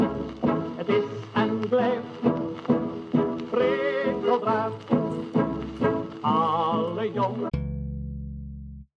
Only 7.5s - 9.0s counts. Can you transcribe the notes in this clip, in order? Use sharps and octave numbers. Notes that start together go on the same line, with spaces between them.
C#2 E3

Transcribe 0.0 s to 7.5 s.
Het is en blijft prikkeldraad. Alle jongen.